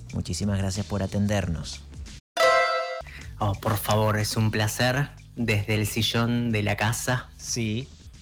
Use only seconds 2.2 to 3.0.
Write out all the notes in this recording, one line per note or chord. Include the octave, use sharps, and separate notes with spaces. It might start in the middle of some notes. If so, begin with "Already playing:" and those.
C5 E5 F5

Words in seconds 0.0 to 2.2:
muchísimas gracias por atendernos.